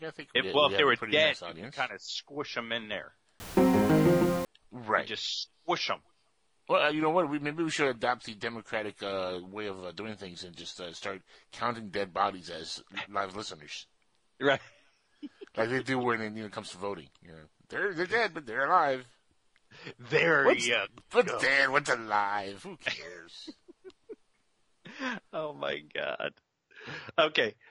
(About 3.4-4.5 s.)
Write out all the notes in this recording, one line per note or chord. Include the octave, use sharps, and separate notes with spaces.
F#3 C4
G#2
D#3
F3
F3